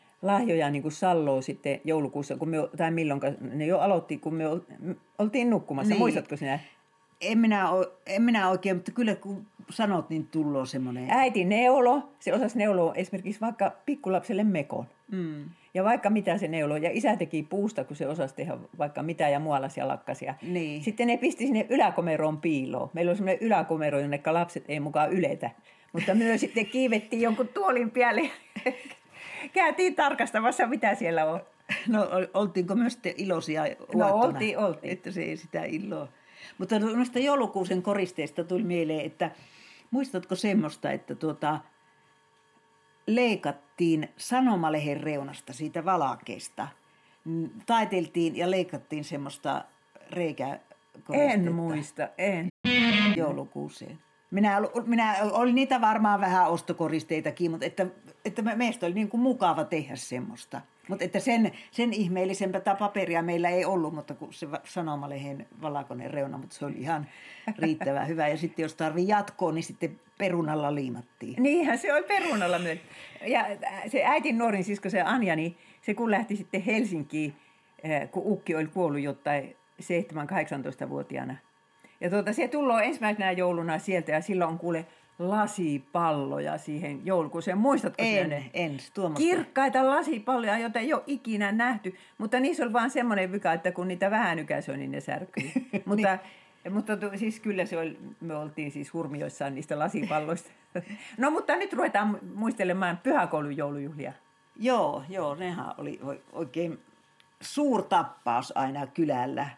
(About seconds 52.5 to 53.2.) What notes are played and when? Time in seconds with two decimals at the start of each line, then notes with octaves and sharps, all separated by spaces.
52.65 B3
52.79 A#3
52.91 G#3